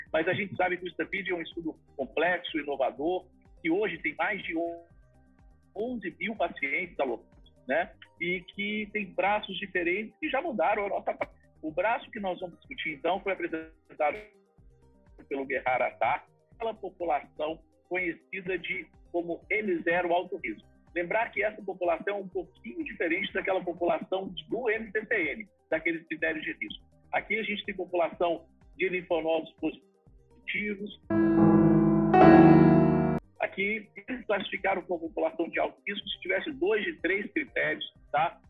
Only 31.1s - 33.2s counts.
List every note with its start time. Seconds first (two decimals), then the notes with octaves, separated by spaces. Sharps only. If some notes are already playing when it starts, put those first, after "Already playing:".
Already playing: G#1 G#2 E3 E4
31.37 G#1 G#2 E3
32.14 F#4
32.21 D#2 D#3 F#3 E4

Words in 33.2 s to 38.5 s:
aqui eles classificaram como população de alto risco se tivesse dois de três critérios, tá?